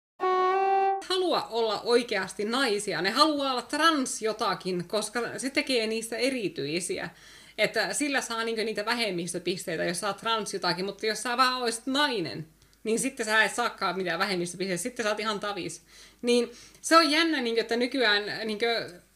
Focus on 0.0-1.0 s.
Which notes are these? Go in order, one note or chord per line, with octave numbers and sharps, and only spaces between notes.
F#4
G4